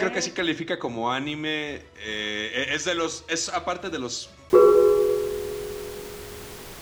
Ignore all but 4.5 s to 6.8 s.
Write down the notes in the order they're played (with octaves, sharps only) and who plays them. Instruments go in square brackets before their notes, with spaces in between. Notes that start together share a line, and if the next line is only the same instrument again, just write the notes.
[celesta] F#4 G#4 B4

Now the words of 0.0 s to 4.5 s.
Yo creo que sí califica como anime. eh, es de los. Es aparte de los